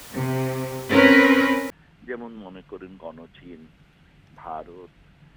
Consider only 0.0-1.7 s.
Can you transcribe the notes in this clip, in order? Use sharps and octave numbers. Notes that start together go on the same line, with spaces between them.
C3
C4 C#4 A#4 B4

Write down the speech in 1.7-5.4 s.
যেমন মনে করেন গণচীন, ভারত